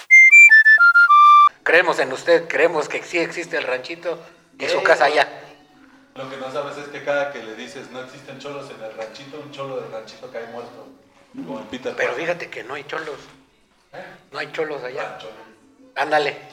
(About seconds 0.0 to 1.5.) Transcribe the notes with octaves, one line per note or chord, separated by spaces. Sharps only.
C7
D7
A6
A6
F6
F6
D6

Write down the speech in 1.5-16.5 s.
Creemos en usted, creemos que sí existe el ranchito y su casa allá. Lo que no sabes es que cada que le dices no existen cholos en el ranchito, un cholo del ranchito cae muerto. Como en Peter Pero Pan. fíjate que no hay cholos. No hay cholos allá. Rancho. Ándale.